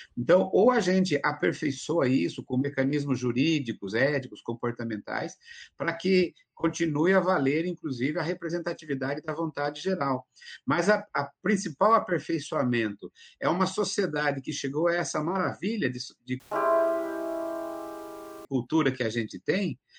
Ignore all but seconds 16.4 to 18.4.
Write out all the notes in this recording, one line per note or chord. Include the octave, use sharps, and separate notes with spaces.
G#3 C#4 E4 G4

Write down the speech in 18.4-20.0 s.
cultura que a gente tem,